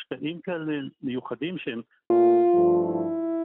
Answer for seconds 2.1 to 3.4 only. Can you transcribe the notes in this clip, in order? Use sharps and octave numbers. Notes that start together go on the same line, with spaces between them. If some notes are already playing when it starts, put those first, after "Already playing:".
Already playing: A#2 A3 F4
G2 F3 A3
E4